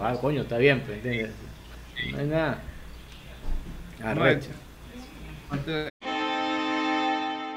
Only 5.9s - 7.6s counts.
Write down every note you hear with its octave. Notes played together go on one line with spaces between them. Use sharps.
C4 D#4 A4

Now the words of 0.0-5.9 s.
Ah, coño, está bien, pues, ¿entiendes? No hay nada. Arrecha. ¿Cuánto-